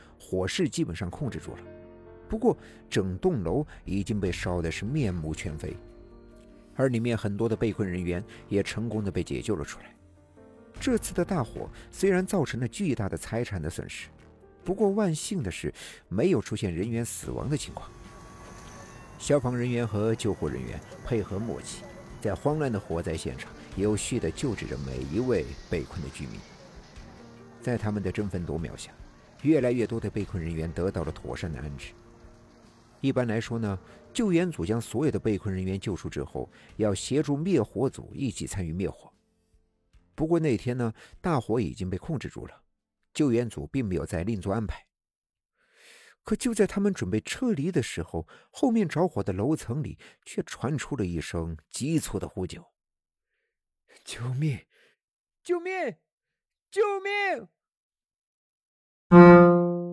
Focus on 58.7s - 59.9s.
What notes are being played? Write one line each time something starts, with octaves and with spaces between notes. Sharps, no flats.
F3